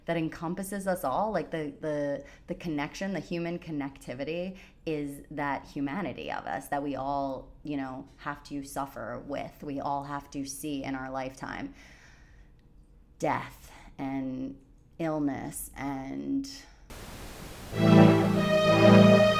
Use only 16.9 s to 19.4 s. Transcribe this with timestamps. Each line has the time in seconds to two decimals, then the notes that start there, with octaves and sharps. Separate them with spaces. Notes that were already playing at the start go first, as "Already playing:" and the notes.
17.70 A2 E3 G3 E5
18.31 D#5
18.62 A2 E3 G3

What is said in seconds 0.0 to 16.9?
That encompasses us all. Like the the the connection, the human connectivity is that humanity of us that we all, you know, have to suffer with. We all have to see in our lifetime. Death and illness and